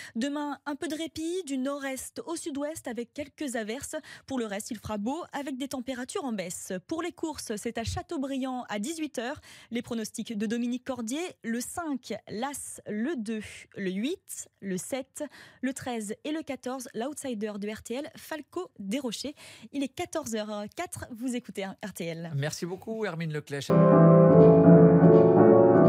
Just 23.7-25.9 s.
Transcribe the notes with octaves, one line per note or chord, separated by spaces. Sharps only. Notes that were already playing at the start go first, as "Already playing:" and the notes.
Already playing: E3 G3 C4
E3 G3 C4
F2 C#3 E3 A3
F2 C#3 E3 A3
A#2 F#3 A3 C#4 F#4
A#2 F#3 A3 C#4 F#4
C3 E3 G3 B3